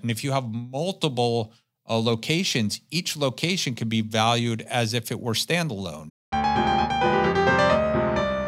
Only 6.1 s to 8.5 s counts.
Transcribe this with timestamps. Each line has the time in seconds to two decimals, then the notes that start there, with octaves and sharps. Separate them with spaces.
6.32 D2 G5
6.44 G#5
6.55 C3 F3 G#3 G5
6.67 G5
6.78 D#2 G#5
6.90 G5
7.01 D3 F3 G#3 B4
7.13 G4
7.24 F2 G4
7.35 G4
7.47 C3 G3 C5
7.58 D5
7.70 D2 D#5
7.94 C3 F3 G#3
8.16 C2 D5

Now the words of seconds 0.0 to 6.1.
And if you have multiple uh, locations, each location can be valued as if it were standalone.